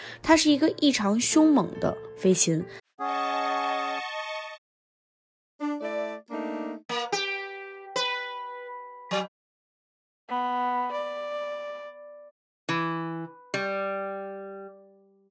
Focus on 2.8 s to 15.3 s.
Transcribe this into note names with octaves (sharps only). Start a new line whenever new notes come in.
C#4 G#4 D#5 F#5 A5 C#6
D4
A3 E4 D5
A3 A#3 D4 D#4
A#3
G4
B4
F#3
B3
D5
E3
G3